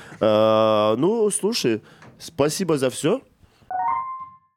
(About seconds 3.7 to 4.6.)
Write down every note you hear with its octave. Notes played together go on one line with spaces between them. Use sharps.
F#5
A#5
C6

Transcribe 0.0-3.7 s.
А, ну, слушай, спасибо за все.